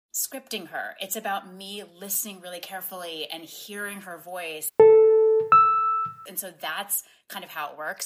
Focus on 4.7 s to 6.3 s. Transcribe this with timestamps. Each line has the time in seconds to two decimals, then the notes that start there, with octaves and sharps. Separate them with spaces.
4.80 A4
5.52 E6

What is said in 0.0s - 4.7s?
scripting her. It's about me listening really carefully and hearing her voice.